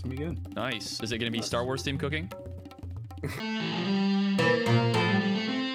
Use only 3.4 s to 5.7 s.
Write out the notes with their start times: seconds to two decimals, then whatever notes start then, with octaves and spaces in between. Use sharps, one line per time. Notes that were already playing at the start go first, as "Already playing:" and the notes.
Already playing: A3
3.60 E3
3.73 F3
3.84 G3
4.38 E3 A#3
4.66 A#2 A#3
4.93 A2 F3
5.08 G3
5.21 G3
5.35 A3
5.49 C4